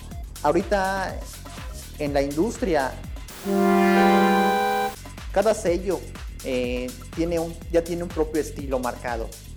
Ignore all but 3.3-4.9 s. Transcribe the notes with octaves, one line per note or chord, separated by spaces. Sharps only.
G3 F4
G#3 B4 G5